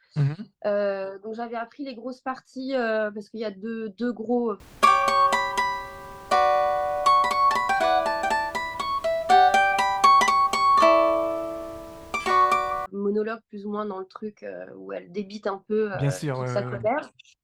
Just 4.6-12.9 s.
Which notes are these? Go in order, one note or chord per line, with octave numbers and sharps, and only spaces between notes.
G4 C#5 D6
C#6
B5
B5
F#4 B4 D5
C#6
B5
C#6
A5
B5
G5
E4 B4 D5 F#5
A5
G5
A5
B5
C#6
E5
G4 D5 F#5
G5
B5
C#6
B5
C#6
C#6
E4 A4 D5
D6
F#4 B4 D5 C#6
D6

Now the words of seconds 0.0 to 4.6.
Mhm. Euh, donc j'avais appris les grosses parties euh, parce qu'il y a deux, deux gros